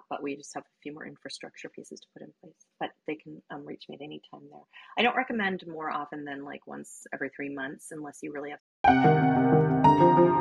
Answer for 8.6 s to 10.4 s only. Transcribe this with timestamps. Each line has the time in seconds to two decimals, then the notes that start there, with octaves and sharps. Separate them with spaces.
8.84 G5
8.88 C3 F#5
9.04 D#3
9.21 C3
9.36 C3
9.52 D#3
9.69 C3
9.84 D3 A#5
10.00 F3
10.17 F3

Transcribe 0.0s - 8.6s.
But we just have a few more infrastructure pieces to put in place. But they can um, reach me at any time there. I don't recommend more often than like once every three months, unless you really have